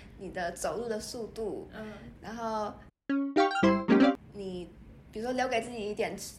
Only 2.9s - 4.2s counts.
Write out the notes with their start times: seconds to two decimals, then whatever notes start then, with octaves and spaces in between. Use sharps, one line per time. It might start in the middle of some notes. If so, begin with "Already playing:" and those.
3.09 C#4
3.36 D#4 G4 F5 G5 C#6
3.51 G5 F6
3.62 G#1 G3 E4 C5 C6
3.88 F#3 G#3 A#3 C#4 D#4 G4
4.00 C4 C#4 G4 D5 F5